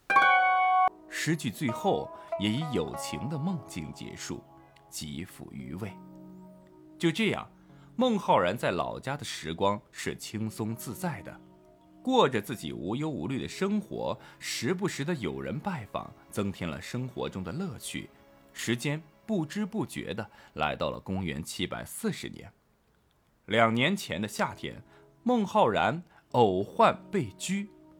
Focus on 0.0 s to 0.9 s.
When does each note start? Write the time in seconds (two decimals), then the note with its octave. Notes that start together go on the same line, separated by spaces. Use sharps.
0.10 G5
0.16 C#6
0.22 F#5